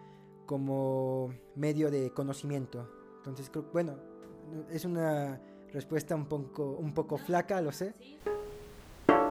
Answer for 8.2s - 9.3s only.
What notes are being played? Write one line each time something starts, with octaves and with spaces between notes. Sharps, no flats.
G#4
D4 E4 F4 G4 A4 C#5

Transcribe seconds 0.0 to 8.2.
como medio de conocimiento. Entonces creo, bueno, es una respuesta un poco, un poco flaca, lo sé,